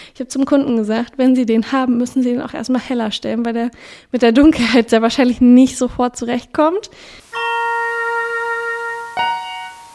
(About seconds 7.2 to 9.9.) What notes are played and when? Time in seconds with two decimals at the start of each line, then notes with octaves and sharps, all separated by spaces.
7.34 A#4 A#5 C#6 A#6
9.17 F#5 A#5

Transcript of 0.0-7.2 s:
Ich habe zum Kunden gesagt, wenn Sie den haben, müssen Sie ihn auch erstmal heller stellen, weil der mit der Dunkelheit sehr wahrscheinlich nicht sofort zurechtkommt.